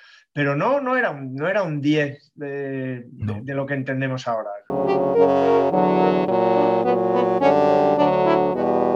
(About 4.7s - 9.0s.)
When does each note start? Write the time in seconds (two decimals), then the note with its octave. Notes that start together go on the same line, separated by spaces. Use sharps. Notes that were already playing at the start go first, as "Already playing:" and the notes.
Already playing: D2 C#3 F#3
4.86 G4
5.14 F#2 C#3 F#3 A#4
5.42 A#4
5.70 E2 D3 F#3
5.99 A#4
6.27 A#2 F#3
6.56 D4
6.84 A#2 F#3 B3
7.12 B3
7.40 F#2 D3 G3 C#4
7.68 C#4
7.97 D2 D3 F#3 D4
8.25 E4
8.54 E2 B2 G3 F#4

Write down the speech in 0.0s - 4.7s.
pero no, no, era, un, no era un 10 de, de- No. de lo que entendemos ahora.